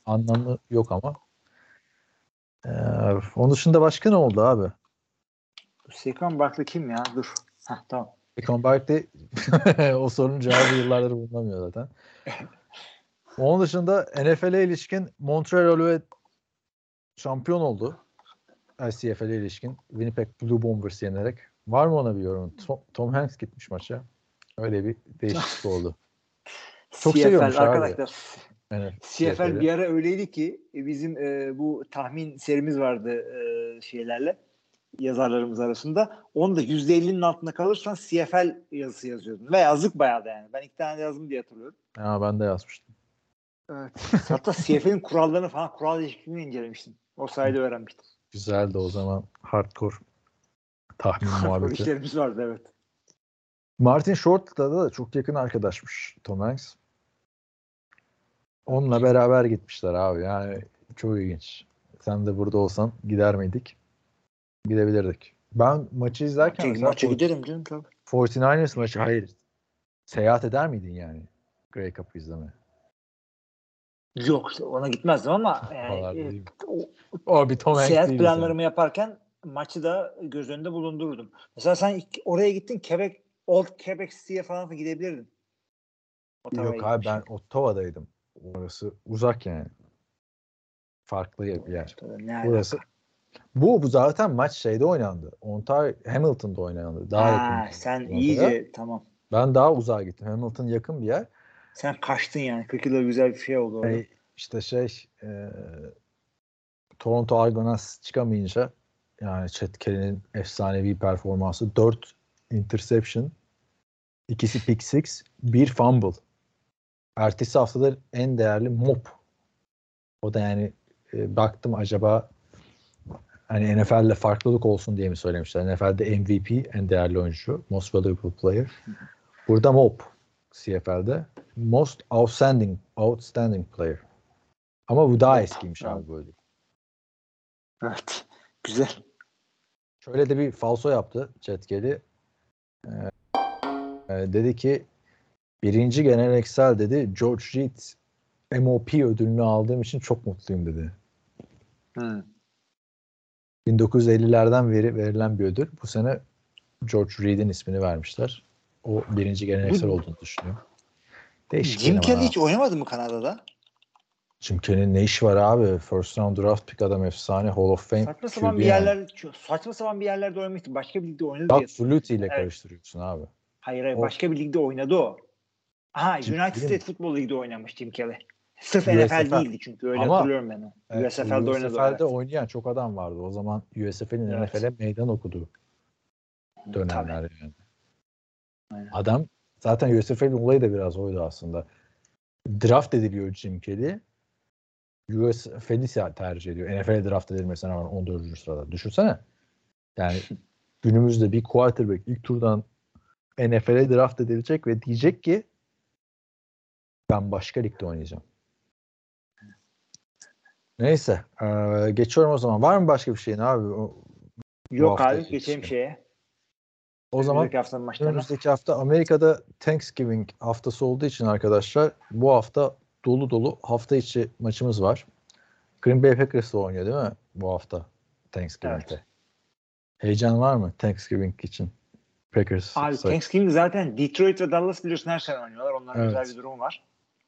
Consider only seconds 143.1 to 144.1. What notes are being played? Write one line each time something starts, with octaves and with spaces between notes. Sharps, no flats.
G5
C#3